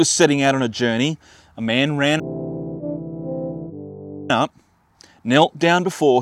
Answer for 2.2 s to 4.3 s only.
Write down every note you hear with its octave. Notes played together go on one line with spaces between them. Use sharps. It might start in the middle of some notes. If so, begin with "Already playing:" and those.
Already playing: D2 C3 E3
D2 C3 E3 D4
C4
G2 D3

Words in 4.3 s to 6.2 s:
up, knelt down before